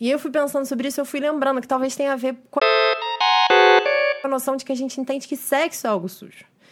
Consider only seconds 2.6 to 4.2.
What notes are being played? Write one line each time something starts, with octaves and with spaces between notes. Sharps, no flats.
A4 C5 E5 D#6
A#5
F#5 G#5 A#5 C6
F#4 G#4 B4 C5 F#5 A5
C#5 D5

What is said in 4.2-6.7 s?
a noção de que a gente entende que sexo é algo sujo.